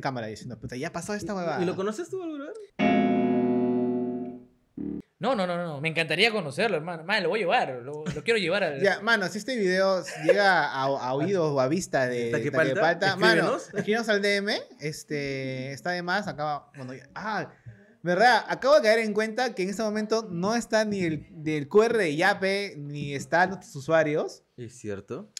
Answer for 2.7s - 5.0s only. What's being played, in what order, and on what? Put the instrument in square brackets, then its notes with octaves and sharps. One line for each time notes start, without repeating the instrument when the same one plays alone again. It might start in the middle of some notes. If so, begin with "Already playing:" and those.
[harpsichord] F2 G#3 C#4 [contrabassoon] B2
[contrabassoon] D1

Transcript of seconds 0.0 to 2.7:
cámara diciendo, puta, ya pasó esta huevada. ¿Y lo conoces tú, vez?